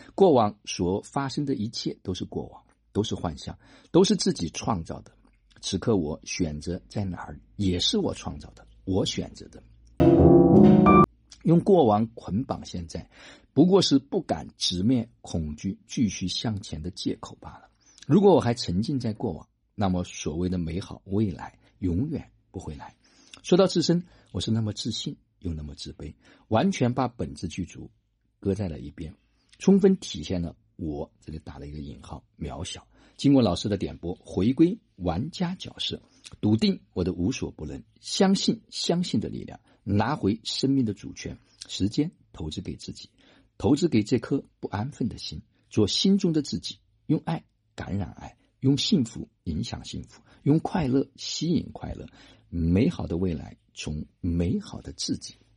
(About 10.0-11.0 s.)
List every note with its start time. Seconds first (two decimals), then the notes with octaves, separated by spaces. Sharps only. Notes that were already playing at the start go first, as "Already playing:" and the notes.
Already playing: F2 C#3 E3
10.18 F2 C#3 E3
10.52 G#2 D#3 F#3
10.86 D#3 F#3 D6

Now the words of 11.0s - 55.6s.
用过往捆绑现在，不过是不敢直面恐惧、继续向前的借口罢了。如果我还沉浸在过往，那么所谓的美好未来永远。不会来。说到自身，我是那么自信又那么自卑，完全把本质具足搁在了一边，充分体现了我这里打了一个引号渺小。经过老师的点拨，回归玩家角色，笃定我的无所不能，相信相信的力量，拿回生命的主权。时间投资给自己，投资给这颗不安分的心，做心中的自己，用爱感染爱。用幸福影响幸福，用快乐吸引快乐，美好的未来从美好的自己